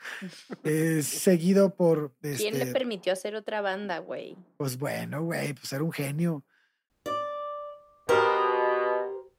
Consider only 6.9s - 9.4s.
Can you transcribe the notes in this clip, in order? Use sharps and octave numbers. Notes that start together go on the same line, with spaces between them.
D5
B2 G4 A#4 C5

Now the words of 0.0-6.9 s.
Eh, seguido por. ¿Quién este, le permitió hacer otra banda, güey? pues bueno, güey, pues era un genio.